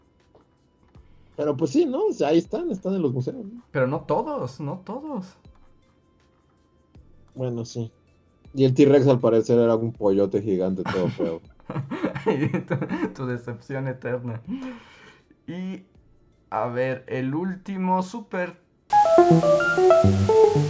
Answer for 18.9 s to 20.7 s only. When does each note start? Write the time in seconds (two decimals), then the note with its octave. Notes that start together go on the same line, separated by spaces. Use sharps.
18.93 G#5
19.05 E5
19.18 F4
19.31 E3
19.43 D5
19.60 F6
19.78 F#4
19.90 E5
20.04 G2
20.29 A4
20.44 G#4
20.55 D3